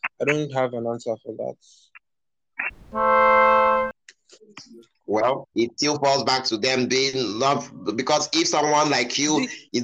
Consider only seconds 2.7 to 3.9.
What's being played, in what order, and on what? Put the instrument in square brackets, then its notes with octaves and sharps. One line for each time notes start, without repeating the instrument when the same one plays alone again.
[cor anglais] A3 [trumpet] C5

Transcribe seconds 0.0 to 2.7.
I don't have an answer for that.